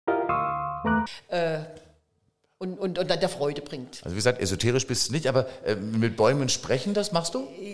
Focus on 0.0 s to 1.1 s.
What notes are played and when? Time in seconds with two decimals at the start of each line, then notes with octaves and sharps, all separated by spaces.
0.07 E4 F4 G4 A#4 D#5 F5
0.29 D2 F5 C6 C#6 D#6 E6
0.84 E2 A3 B4 A#5 D6 F#6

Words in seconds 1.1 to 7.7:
äh, und, und, und dann der Freude bringt. Also wie gesagt, esoterisch bist du nicht, aber äh, mit Bäumen sprechen, das machst du?